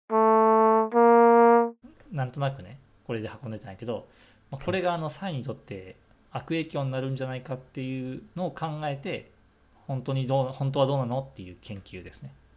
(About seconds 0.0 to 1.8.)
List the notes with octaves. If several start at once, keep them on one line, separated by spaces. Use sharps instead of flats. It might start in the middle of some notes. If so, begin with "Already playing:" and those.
A3
A#3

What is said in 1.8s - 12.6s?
なんとなくねこれで運んでたんやけどまあこれがあのサイにとって悪影響になるんじゃないかっていうのを考えて本当にどう本当はどうなのっていう研究ですね。